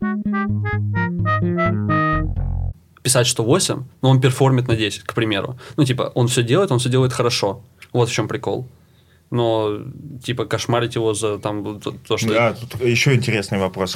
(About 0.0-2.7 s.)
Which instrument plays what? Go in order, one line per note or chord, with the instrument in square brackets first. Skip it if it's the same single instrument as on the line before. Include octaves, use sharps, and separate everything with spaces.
[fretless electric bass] G#3 [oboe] F#4
[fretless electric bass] G#3
[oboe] G4
[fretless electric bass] G#2
[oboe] G#4
[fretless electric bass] G#2
[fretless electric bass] F3 [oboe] A#4
[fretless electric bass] G#2
[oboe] D#5
[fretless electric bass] F3
[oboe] E5
[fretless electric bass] G#2
[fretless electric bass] D#3 [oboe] D#5
[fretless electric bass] F1
F1